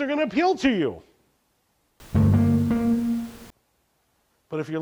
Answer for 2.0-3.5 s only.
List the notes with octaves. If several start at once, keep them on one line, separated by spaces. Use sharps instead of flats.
G2 D3 A3
A#3
A#3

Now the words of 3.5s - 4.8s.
But if you're